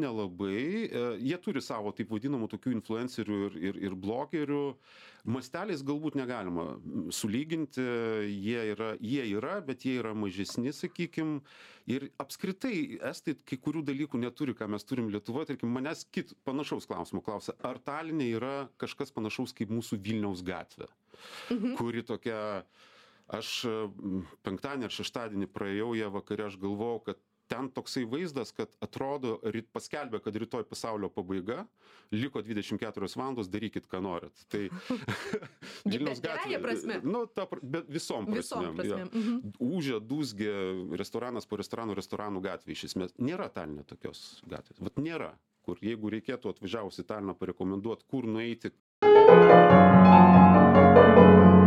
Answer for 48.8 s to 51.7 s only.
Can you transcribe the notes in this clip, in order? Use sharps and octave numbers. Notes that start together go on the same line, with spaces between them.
G#4
A4
F3 G#4 B4
F5
F3 B4 D5
F#2 C#5 F5
F#2
G#5
F3 F#5 A5
F#2 F5 G#5
F#1 D5 F#5
F#1 C#5 F5
A3 B4 D5
F#2 G#4 B4
F3